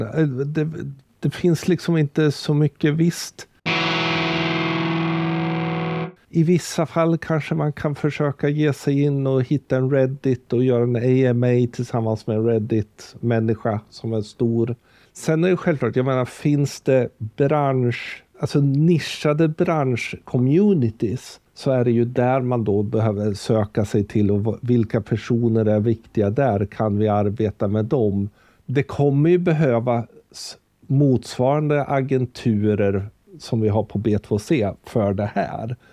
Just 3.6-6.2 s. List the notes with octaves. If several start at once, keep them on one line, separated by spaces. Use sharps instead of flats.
E3 F#3